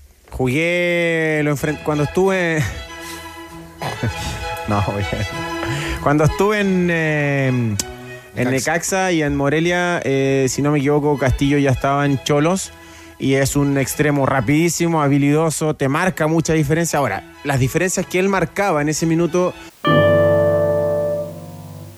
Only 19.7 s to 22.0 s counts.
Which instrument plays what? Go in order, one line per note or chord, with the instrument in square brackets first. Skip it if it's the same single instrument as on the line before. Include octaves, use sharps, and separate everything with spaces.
[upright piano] G1 E3 G7 [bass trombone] A3 [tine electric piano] D5